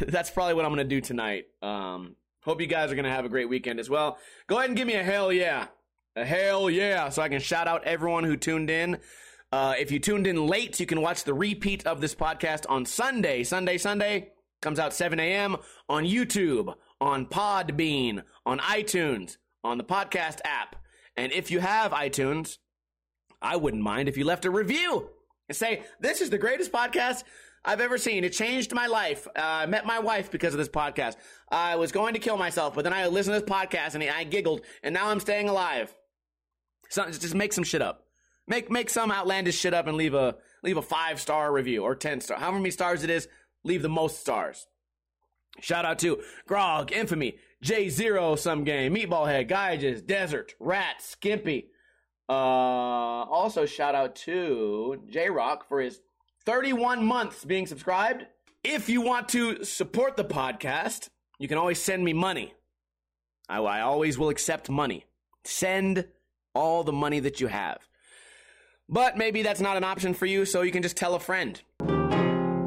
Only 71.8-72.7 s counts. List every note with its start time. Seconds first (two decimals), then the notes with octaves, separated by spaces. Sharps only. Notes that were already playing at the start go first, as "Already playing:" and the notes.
Already playing: D#2 C#3 F3 A#3
71.89 G4
72.10 C#2 C3 F3 G#4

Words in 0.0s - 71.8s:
That's probably what I'm gonna do tonight. Um, hope you guys are gonna have a great weekend as well. Go ahead and give me a hell yeah, a hell yeah, so I can shout out everyone who tuned in. Uh, if you tuned in late, you can watch the repeat of this podcast on Sunday. Sunday, Sunday comes out 7 a.m. on YouTube, on Podbean, on iTunes, on the podcast app. And if you have iTunes, I wouldn't mind if you left a review and say, This is the greatest podcast I've ever seen. It changed my life. Uh, I met my wife because of this podcast. I was going to kill myself, but then I listened to this podcast and I giggled, and now I'm staying alive. So just make some shit up. Make make some outlandish shit up and leave a leave a five star review or ten star, however many stars it is. Leave the most stars. Shout out to Grog, Infamy, J Zero, some game, Meatball Head, Gyges, Desert, Rat, Skimpy. Uh, also shout out to J Rock for his 31 months being subscribed. If you want to support the podcast, you can always send me money. I, I always will accept money. Send all the money that you have. But maybe that's not an option for you, so you can just tell a friend.